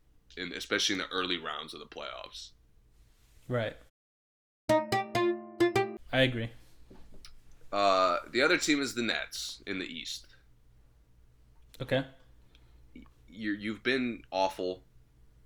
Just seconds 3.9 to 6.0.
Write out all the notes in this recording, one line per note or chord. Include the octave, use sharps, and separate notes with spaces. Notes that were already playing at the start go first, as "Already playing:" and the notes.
D#4
G4
F4
F4
G4